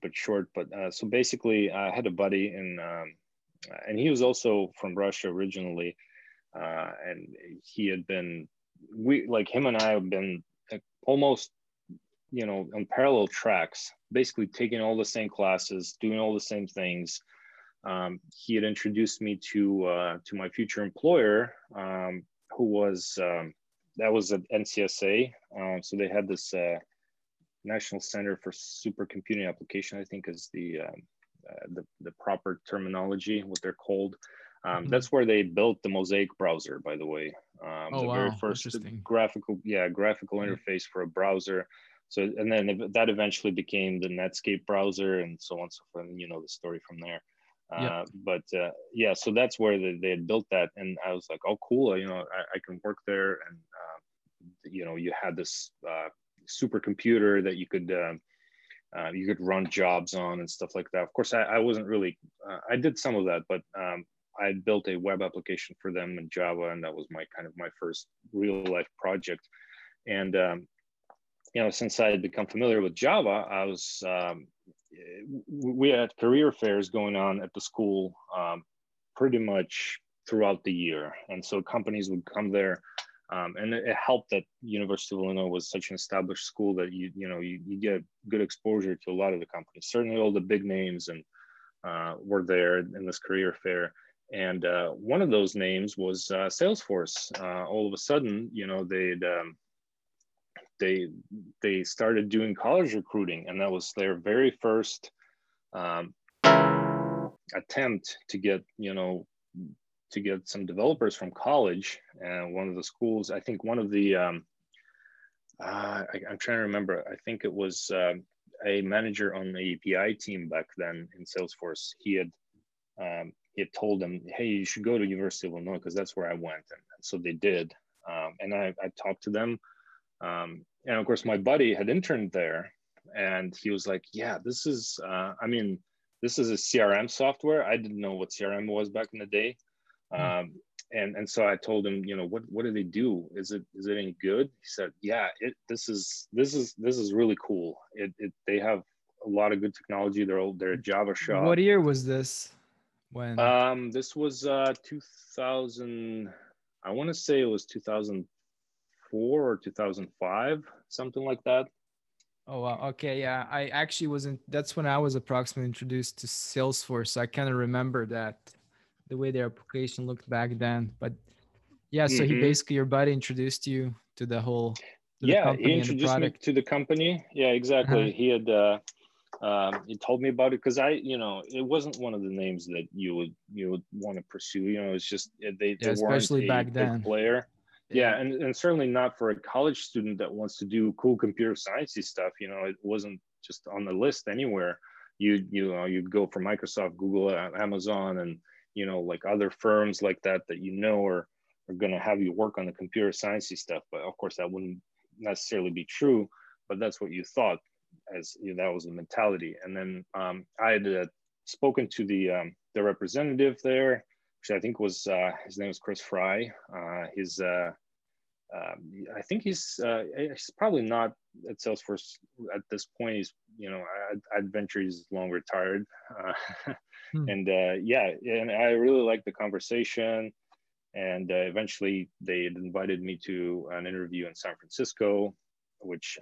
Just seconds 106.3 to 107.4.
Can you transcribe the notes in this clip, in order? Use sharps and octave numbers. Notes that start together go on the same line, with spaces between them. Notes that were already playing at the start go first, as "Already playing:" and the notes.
C#2 C#3 E3 E4 A#4 E5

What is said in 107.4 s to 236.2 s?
attempt to get you know to get some developers from college. And one of the schools, I think, one of the um, uh, I, am trying to remember. I think it was um, a manager on the API team back then in Salesforce. He had um, he told them, "Hey, you should go to University of Illinois because that's where I went," and, and so they did. Um, and I, I, talked to them, um, and of course, my buddy had interned there, and he was like, "Yeah, this is. Uh, I mean, this is a CRM software. I didn't know what CRM was back in the day." Mm. Um, and and so I told him, you know, what what do they do? Is it is it any good? He said, yeah, it this is this is this is really cool. It, it they have a lot of good technology. They're they're a Java shop. What year was this? When? Um, this was uh, 2000. I want to say it was 2004 or 2005, something like that. Oh wow. Okay, yeah. I actually wasn't. That's when I was approximately introduced to Salesforce. I kind of remember that the way their application looked back then. But yeah, so mm-hmm. he basically your buddy introduced you to the whole. To yeah, he introduced me to the company. Yeah, exactly. Uh-huh. He had. Uh, um, he told me about it because I, you know, it wasn't one of the names that you would you would want to pursue. You know, it's just they, yeah, they especially back then player. Yeah, and, and certainly not for a college student that wants to do cool computer sciencey stuff. You know, it wasn't just on the list anywhere. you you know you'd go for Microsoft, Google, Amazon, and you know like other firms like that that you know are are going to have you work on the computer sciencey stuff. But of course, that wouldn't necessarily be true. But that's what you thought, as you know, that was the mentality. And then um, I had uh, spoken to the um, the representative there, which I think was uh, his name was Chris Fry. Uh, his uh, um, I think he's uh, he's probably not at Salesforce at this point. He's you know I, I'd venture he's long retired, uh, hmm. and uh, yeah, and I really liked the conversation. And uh, eventually, they invited me to an interview in San Francisco, which